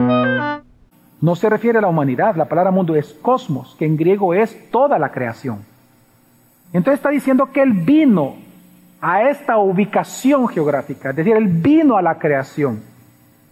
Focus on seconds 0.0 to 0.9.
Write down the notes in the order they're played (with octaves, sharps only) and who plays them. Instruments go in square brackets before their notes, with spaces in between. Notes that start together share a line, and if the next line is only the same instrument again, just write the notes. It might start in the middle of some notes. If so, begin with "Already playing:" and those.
Already playing: [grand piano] B2 B3
[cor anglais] D#5
C5
D4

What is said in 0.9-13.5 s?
no se refiere a la humanidad, la palabra mundo es cosmos, que en griego es toda la creación. Entonces está diciendo que Él vino a esta ubicación geográfica, es decir, Él vino a la creación.